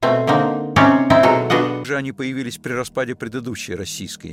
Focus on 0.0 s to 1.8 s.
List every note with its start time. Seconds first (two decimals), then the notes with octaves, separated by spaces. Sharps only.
0.02 B2 A3 C4
0.27 D3 A#3 C4 D#4
0.76 C3 C4 C#4 D#4 C#5 D5
1.10 C4 D#4 E4 C5
1.23 B2 F#3 G#3 F#4 A4
1.50 B3 D4 F#4 D#5 F#5